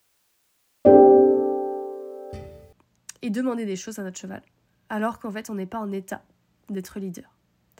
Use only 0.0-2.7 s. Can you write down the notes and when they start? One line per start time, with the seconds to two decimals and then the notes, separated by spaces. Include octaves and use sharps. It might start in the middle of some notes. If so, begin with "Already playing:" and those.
0.85 C4 D4 G4 A4 D5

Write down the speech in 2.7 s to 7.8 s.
et demander des choses à notre cheval alors qu'en fait on n'est pas en état d'être leader.